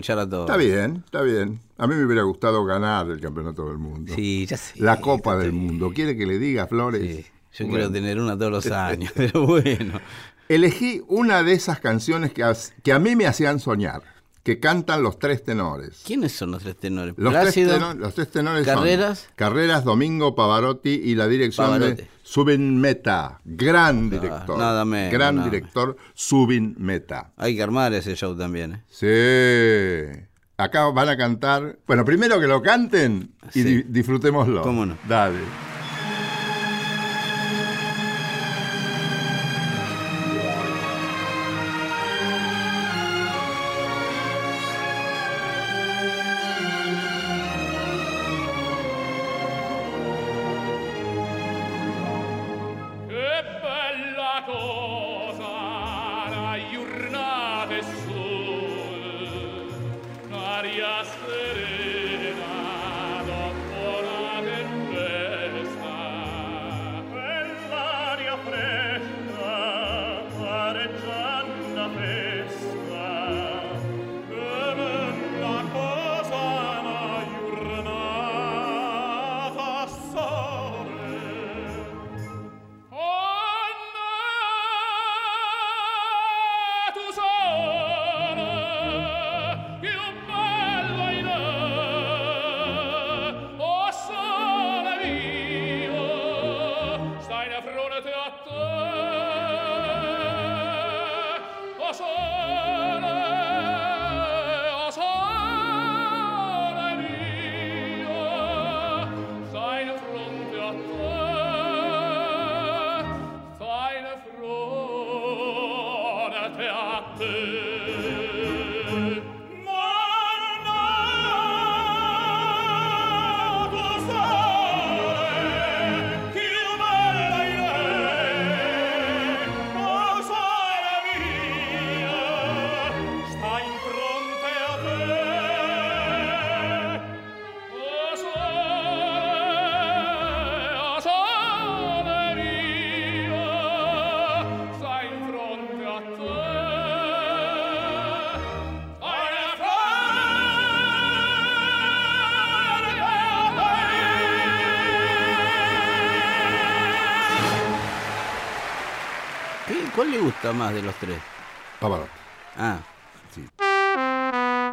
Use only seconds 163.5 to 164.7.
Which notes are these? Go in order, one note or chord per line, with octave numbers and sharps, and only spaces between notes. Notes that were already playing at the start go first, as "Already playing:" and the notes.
G4
C4
B3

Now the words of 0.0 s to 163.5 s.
echar a todos. Está bien, está bien. A mí me hubiera gustado ganar el campeonato del mundo. Sí, ya sé. la Copa del bien. Mundo. ¿Quiere que le diga, Flores? Sí. Yo Bueno. quiero tener una todos los años, pero bueno. Elegí una de esas canciones que, que a mí me hacían soñar, que cantan los tres tenores. ¿Quiénes son los tres tenores? Los tres, los tenores son Carreras. Carreras, Domingo, Pavarotti y la dirección Pavarotti. de Subin Meta, gran director. nada menos, gran nada director, Subin Meta. Hay que armar ese show también. ¿eh? Sí. Acá van a cantar. Bueno, primero que lo canten y Sí. di- disfrutémoslo. ¿Cómo no? Dale. sole, aria ¿Cuál le gusta más de los tres? Pavarotti, Ah, sí,